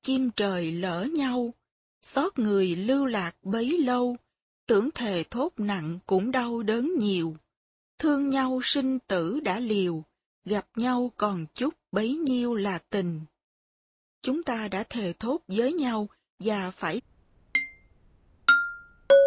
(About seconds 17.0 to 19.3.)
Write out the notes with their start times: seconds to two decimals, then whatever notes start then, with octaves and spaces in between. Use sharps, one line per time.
17.55 C7
18.49 F6
19.10 C#5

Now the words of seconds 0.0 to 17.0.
chim trời lỡ nhau, xót người lưu lạc bấy lâu, tưởng thề thốt nặng cũng đau đớn nhiều. Thương nhau sinh tử đã liều, gặp nhau còn chút bấy nhiêu là tình. Chúng ta đã thề thốt với nhau và phải